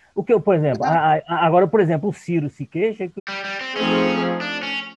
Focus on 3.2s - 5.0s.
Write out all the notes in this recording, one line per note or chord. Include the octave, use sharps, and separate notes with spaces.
G3
G3
C4
F3 A3 C4 C#4 D#4 G#4
D4
C#4